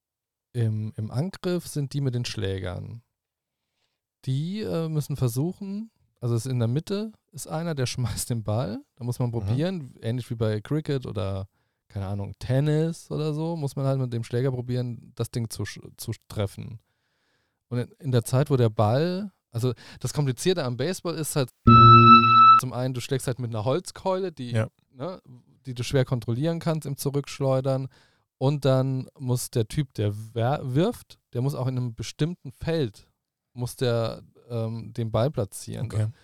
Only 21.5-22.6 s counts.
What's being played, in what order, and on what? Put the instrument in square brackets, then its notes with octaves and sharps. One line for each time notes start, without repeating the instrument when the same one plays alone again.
[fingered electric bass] A#2 [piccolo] E6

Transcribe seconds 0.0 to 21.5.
im, im Angriff sind die mit den Schlägern. Die äh, müssen versuchen, also es ist in der Mitte ist einer, der schmeißt den Ball. Da muss man probieren, ähnlich wie bei Cricket oder, keine Ahnung, Tennis oder so, muss man halt mit dem Schläger probieren, das Ding zu, zu treffen. Und in, in der Zeit, wo der Ball, also das Komplizierte am Baseball ist halt